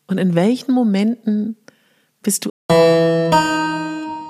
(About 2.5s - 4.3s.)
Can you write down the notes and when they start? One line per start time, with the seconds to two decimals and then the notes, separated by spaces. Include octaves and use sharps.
2.70 E3
3.32 D#4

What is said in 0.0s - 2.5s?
Und in welchen Momenten bist du